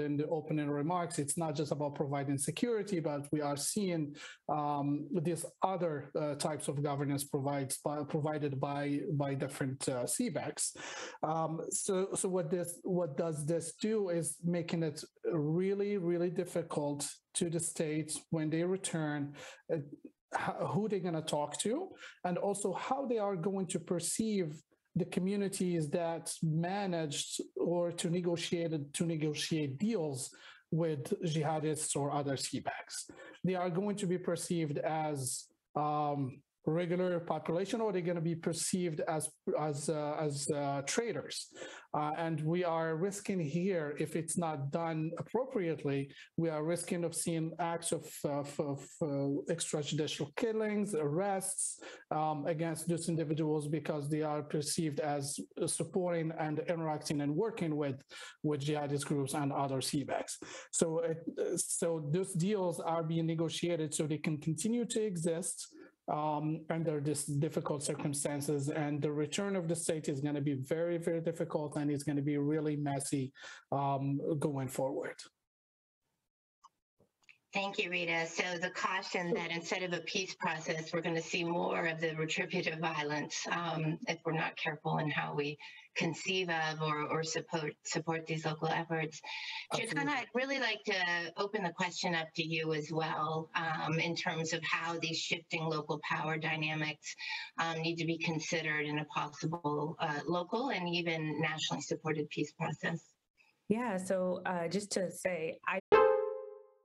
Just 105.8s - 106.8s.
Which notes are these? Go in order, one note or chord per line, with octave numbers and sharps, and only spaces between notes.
G#4 A4 C5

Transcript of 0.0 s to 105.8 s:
in the opening remarks, it's not just about providing security, but we are seeing um, these other uh, types of governance provides by, provided by by the different uh, CBAGs. Um, so, so what this what does this do is making it really, really difficult to the states when they return. Uh, who they're going to talk to, and also how they are going to perceive the communities that managed or to negotiate to negotiate deals with jihadists or other CBAGs. They are going to be perceived as um, regular population or they're going to be perceived as as uh, as uh, uh, and we are risking here if it's not done appropriately we are risking of seeing acts of, of, of uh, extrajudicial killings arrests um, against those individuals because they are perceived as supporting and interacting and working with with jihadist groups and other CBAGs so uh, so those deals are being negotiated so they can continue to exist um, under this difficult circumstances. And the return of the state is going to be very, very difficult and it's going to be really messy um, going forward. Thank you, Rida. So the caution that instead of a peace process, we're going to see more of the retributive violence um, if we're not careful in how we conceive of or, or support support these local efforts. Jakana, I'd really like to open the question up to you as well um, in terms of how these shifting local power dynamics um, need to be considered in a possible uh, local and even nationally supported peace process. Yeah, so uh, just to say, I